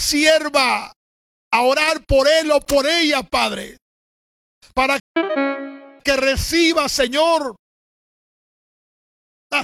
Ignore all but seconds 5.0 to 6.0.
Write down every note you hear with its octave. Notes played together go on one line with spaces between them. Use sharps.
E4
G4
D#5
C#4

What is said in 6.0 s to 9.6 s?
que reciba, Señor, la